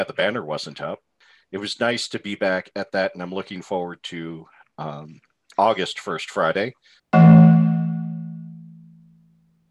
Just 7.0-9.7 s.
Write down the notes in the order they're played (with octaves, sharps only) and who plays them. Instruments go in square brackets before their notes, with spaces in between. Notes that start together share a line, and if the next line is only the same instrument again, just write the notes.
[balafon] E3 A3 D#5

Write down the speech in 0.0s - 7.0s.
the banner wasn't up. It was nice to be back at that and i'm looking forward to um, august 1st friday